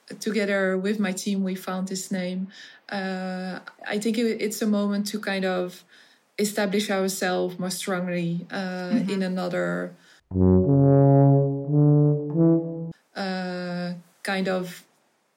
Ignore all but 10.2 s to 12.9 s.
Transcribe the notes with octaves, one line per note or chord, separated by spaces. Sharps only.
F#2
C#3
D3
E3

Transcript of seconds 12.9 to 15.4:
uh, kind of